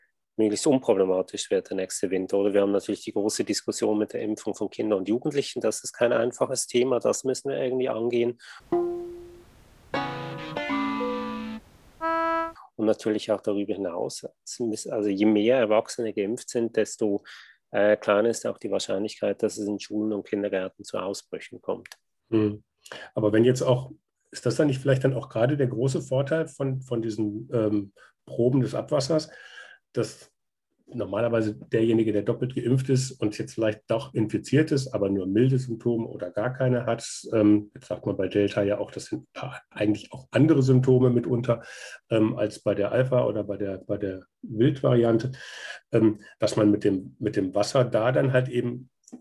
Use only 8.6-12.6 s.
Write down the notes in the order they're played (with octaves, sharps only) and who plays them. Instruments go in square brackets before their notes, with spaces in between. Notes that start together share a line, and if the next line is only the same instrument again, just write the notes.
[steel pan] F4
[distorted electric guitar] C#3 E3 [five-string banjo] B3 C#4 C#5
[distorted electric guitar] D#3
[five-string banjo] D4 [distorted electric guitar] F4
[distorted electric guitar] A3 G5 [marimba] C#4 [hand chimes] B5 D6
[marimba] B4
[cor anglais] E4